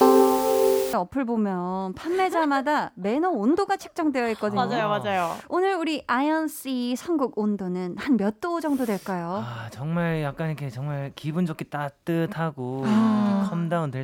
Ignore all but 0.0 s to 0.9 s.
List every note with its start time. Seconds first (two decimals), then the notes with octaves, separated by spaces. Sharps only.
0.01 C4 G4 A4 C5